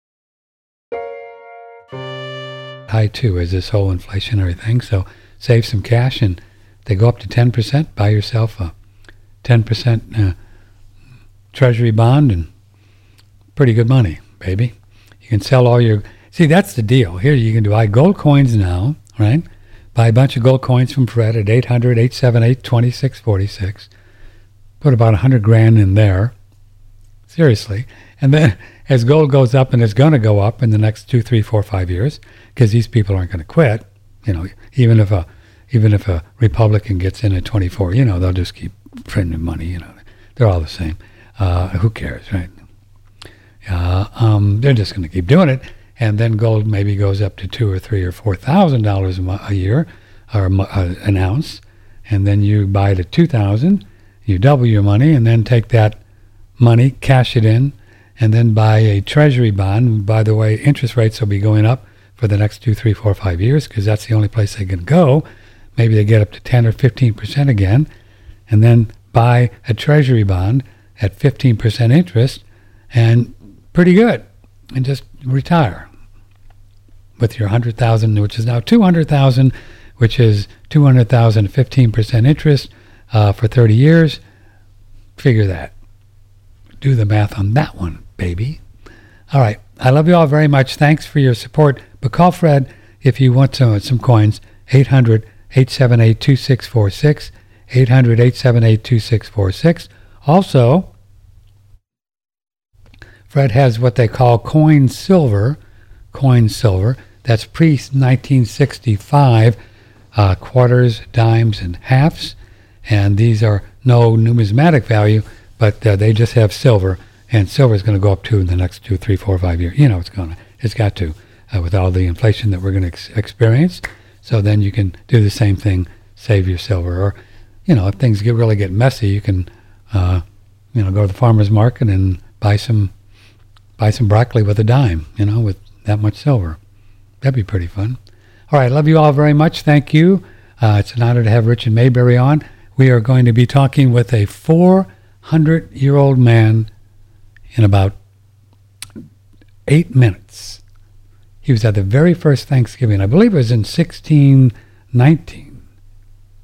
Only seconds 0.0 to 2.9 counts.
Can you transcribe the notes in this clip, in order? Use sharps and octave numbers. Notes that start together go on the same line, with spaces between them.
A#4 C#5 F5
C3 D5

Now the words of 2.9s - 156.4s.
high too, as this whole inflationary thing. So save some cash, and they go up to 10%. Buy yourself a 10% uh, Treasury bond, and pretty good money, baby. You can sell all your. See, that's the deal. Here you can buy gold coins now, right? Buy a bunch of gold coins from Fred at 800 878 2646. Put about 100 grand in there. Seriously. And then as gold goes up, and it's going to go up in the next two, three, four, five years, because these people aren't going to quit. You know, even if a even if a Republican gets in at 24, you know, they'll just keep printing money. You know, they're all the same. Uh, who cares, right? Uh, um, they're just going to keep doing it, and then gold maybe goes up to two or three or four thousand dollars a year or uh, an ounce, and then you buy it at two thousand. You double your money, and then take that money, cash it in, and then buy a treasury bond. By the way, interest rates will be going up for the next two, three, four, five years because that's the only place they can go. Maybe they get up to 10 or 15 percent again, and then buy a treasury bond at 15 percent interest, and pretty good, and just retire with your 100,000, which is now 200,000, which is 200,000 at 15 percent interest uh, for 30 years. Figure that do the math on that one, baby. All right. I love you all very much. Thanks for your support. But call Fred if you want some, some coins. 800 878 2646. 800 878 2646. Also, Fred has what they call coin silver. Coin silver. That's pre 1965 uh, quarters, dimes, and halves. And these are no numismatic value, but uh, they just have silver. And silver is going to go up too in the next two, three, four, five years. You know it's going to. It's got to uh, with all the inflation that we're going to ex- experience. So then you can do the same thing, save your silver. Or, you know, if things get really get messy, you can, uh, you know, go to the farmer's market and buy some, buy some broccoli with a dime, you know, with that much silver. That'd be pretty fun. All right, love you all very much. Thank you. Uh, it's an honor to have Richard Maybury on. We are going to be talking with a 400 year old man in about eight minutes. He was at the very first Thanksgiving. I believe it was in 1619.